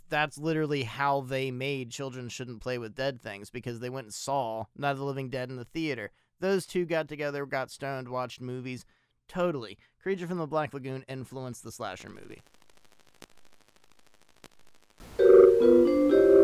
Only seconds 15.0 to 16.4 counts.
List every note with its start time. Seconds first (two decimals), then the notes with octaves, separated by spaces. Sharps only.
15.19 F#4 G4 A#4 B4 C#5
15.48 A#4
15.60 B3 F4 B4
15.85 D4 C5
16.10 E4 F4 G4 C5 C#5 D#5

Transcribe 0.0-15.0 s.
that's literally how they made children shouldn't play with dead things because they went and saw of the living dead in the theater those two got together, got stoned, watched movies. Totally. Creature from the Black Lagoon influenced the slasher movie.